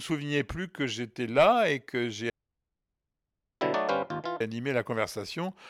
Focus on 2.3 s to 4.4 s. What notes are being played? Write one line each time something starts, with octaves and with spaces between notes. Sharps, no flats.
B2 D3 F#3 G3 E4
F#3 A3 D#4 F#4 D5
G1 G3 C#4 B4 C5 F5
G#1 D#2 F4
E3 F4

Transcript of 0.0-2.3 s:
souveniez plus que j'étais là et que j'ai